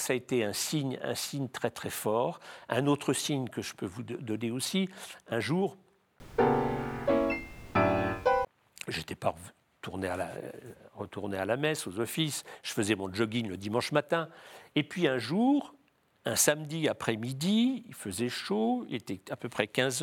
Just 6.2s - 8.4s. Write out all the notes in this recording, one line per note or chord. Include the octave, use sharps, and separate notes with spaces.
A#2 C#3 B3 G4 A4 A#4
A#3 C#4 E4 C#5
C7 E7
F#2 A2 D4 E5 E6 D7
B4 C5 G5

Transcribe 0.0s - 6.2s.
a été un signe, un signe très très fort. Un autre signe que je peux vous donner aussi, un jour,